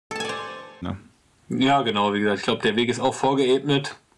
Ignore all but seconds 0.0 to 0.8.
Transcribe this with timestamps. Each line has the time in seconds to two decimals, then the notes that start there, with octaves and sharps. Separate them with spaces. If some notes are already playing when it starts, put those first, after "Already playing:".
0.11 A4
0.16 A5
0.20 G#5
0.25 D5
0.29 C5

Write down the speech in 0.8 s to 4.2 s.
Ne? Ja, genau, wie gesagt, ich glaube, der Weg ist auch vorgeebnet.